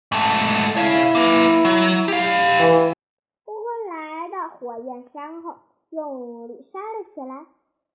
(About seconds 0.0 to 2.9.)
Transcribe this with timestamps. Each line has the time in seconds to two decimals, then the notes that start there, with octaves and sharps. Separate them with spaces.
0.12 G#2 A3
0.77 E4 C#5 F5
1.15 A#3 B4
1.65 F#3
2.08 G4 F5
2.59 E3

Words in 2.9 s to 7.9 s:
悟空来到火焰山后，用力扇了起来，